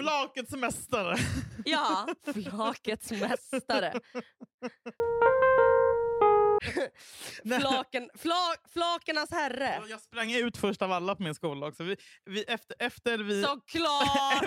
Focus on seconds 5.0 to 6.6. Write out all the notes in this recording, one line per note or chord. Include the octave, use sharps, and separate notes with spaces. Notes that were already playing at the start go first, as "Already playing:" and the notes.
Already playing: A#4
A#4
C5
C5
A#4
G#4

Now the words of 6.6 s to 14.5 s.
Flaken, fla, flakernas herre. Jag sprang ut först av alla på min skola också. Vi, vi, efter, efter, vi, Såklart!